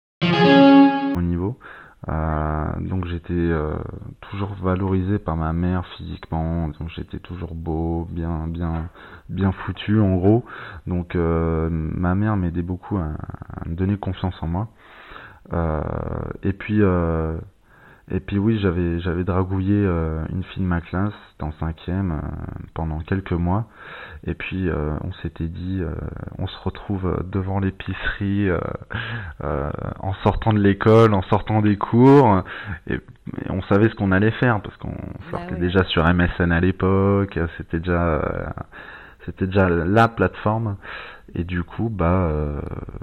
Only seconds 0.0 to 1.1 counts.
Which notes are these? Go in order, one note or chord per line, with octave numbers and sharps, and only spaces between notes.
F3
G#4
C#4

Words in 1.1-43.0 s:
au niveau. Euh, donc j'étais euh, toujours valorisé par ma mère physiquement, donc j'étais toujours beau, bien bien bien foutu en gros. Donc euh, ma mère m'aidait beaucoup à, à, me donner confiance en moi. et puis et puis oui, j'avais j'avais dragouillé euh, une fille de ma classe dans cinquième euh, pendant quelques mois. Et puis euh, on s'était dit, on se retrouve devant l'épicerie en sortant de l'école, en sortant des cours, et, on savait ce qu'on allait faire parce qu'on bah sortait déjà sur MSN à l'époque. C'était déjà c'était déjà la plateforme. Et du coup, bah,